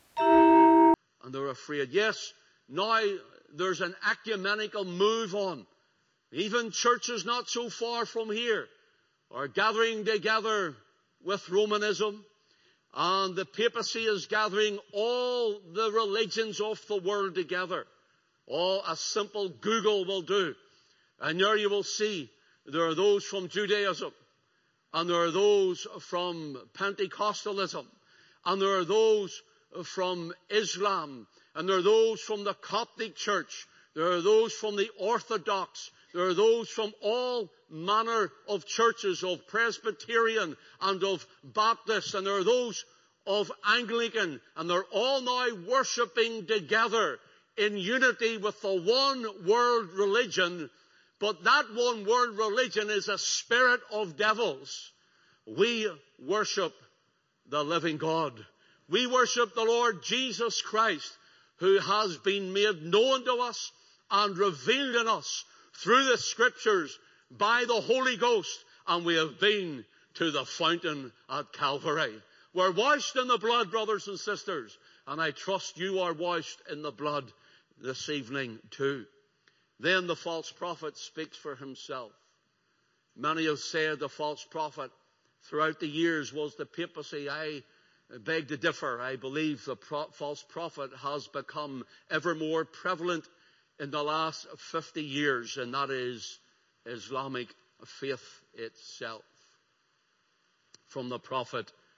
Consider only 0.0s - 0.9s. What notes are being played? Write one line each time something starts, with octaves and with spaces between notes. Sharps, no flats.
E4 G4 E5 A#5